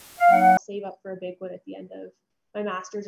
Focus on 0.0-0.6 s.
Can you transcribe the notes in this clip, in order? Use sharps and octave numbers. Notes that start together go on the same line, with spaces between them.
F5
F#3 A#3 D#4 F#5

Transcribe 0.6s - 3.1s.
save up for a big one at the end of my master's